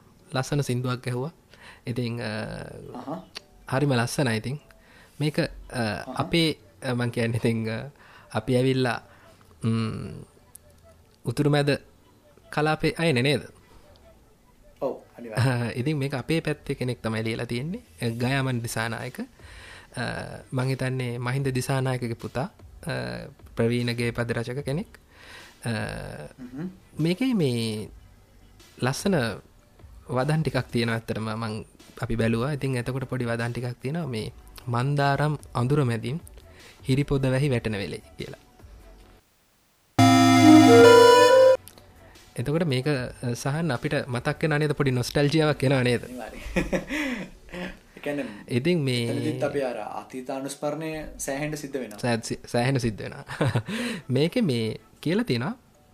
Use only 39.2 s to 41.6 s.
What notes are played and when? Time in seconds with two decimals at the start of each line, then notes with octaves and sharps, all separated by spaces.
39.99 A2 C4 F5
40.42 D#4
40.67 A#4
40.84 B4 D5 B5
41.29 C5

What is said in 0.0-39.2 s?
ලස්සන සින්දුවක් ඇහුවා. අහහ හරිම ලස්සනයි ඉතින්. මේක අපේ මං කියන්නේ ඉතින් අ, අපි ඇවිල්ලා ම්, උතුරු මැද කලාපේ අයනේ නේද? ඔව් අනිවාර්යෙන් ඉතින් මේක අපේ පැත්තේ කෙනෙක් තමයි ලියලා තියෙන්නේ. ගයාමන් දිසානායක. අ, මං හිතන්නේ මහින්ද දිසානායකගේ පුතා ප්‍රවීණගේ පද රචක කෙනෙක්. මේකේ මේ ලස්සන වදන් ටිකක් තියෙනවා ඇත්තටම මං අපි බැලුවා. ඉතින් එතකොට පොඩි වදන් ටිකක් තියෙනවා. මේ මන්දාරම් අඳුර මැදින් හිරිපොද වැහි වැටෙන වෙලේ කියලා.